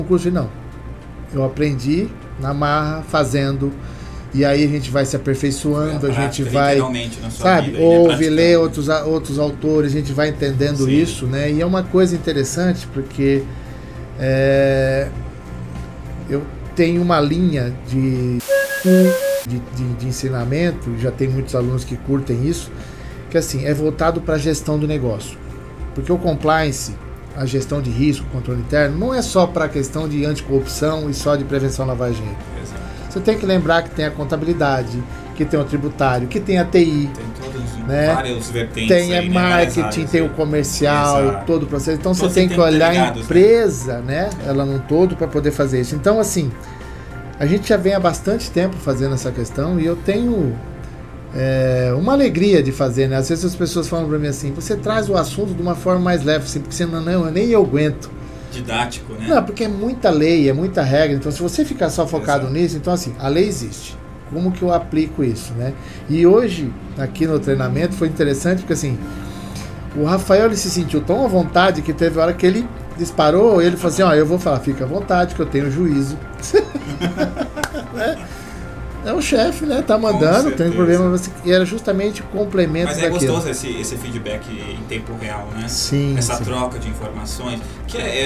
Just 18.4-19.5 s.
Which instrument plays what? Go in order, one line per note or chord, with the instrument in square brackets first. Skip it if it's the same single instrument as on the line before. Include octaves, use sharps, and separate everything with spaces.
[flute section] C#5
C#5
[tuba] F#3 [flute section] C#5
[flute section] C5
C#5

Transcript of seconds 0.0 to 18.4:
curso? Não. Eu aprendi na marra, fazendo. E aí a gente vai se aperfeiçoando, a, gente vai. sabe, vida, ouve, lê outros, outros autores, a gente vai entendendo Sim. isso, né? E é uma coisa interessante porque é, eu tem uma linha de,